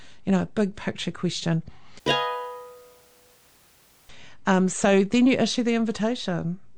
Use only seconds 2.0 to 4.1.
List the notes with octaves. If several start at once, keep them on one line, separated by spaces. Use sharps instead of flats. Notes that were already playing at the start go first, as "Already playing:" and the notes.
B4 D#5 F5 G#5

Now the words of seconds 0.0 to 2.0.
you know, a big picture question.